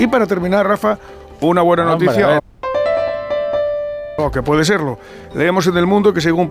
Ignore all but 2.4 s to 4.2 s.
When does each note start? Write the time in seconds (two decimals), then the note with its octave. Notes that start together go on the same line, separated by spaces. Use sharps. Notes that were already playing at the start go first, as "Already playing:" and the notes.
2.63 C5
2.74 D5
2.86 E5
2.97 D5
3.08 D5
3.30 D5
3.53 D5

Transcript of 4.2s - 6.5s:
o que puede serlo. Leemos en el mundo que según